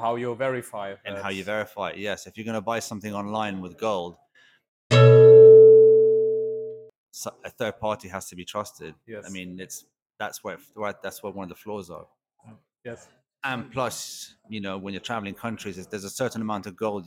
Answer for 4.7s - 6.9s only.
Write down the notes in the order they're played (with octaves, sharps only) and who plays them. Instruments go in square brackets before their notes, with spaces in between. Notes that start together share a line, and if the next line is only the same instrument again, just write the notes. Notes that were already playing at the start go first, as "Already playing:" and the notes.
[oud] B2 A4 C#5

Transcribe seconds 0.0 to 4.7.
how you verify and how you verify it. Yes, if you're going to buy something online with gold,